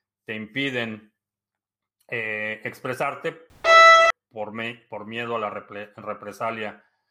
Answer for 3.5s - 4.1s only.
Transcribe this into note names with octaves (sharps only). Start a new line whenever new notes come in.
E5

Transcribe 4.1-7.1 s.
por, miedo a la represalia